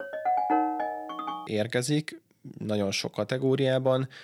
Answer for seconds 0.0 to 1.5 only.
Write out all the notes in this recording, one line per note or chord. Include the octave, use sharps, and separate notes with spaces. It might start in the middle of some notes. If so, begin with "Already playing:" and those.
C#5
D#5
F#5
G#5
D#4 A#4 C#5 F#5 A#5
D#5 G#5
C#6
D#6
G#5 C#6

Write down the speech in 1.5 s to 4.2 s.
érkezik, nagyon sok kategóriában,